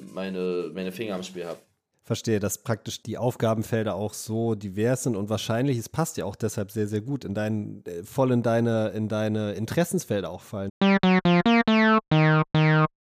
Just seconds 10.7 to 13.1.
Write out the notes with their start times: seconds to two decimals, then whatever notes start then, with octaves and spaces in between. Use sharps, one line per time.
10.81 G3
11.03 F#3
11.25 F3
11.46 A#3
11.68 A3
12.11 D#3
12.54 D#3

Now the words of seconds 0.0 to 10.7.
meine, meine Finger am Spiel habe. Verstehe, dass praktisch die Aufgabenfelder auch so divers sind und wahrscheinlich, es passt ja auch deshalb sehr, sehr gut in deinen, äh, voll in deine, in deine Interessensfelder auch fallen,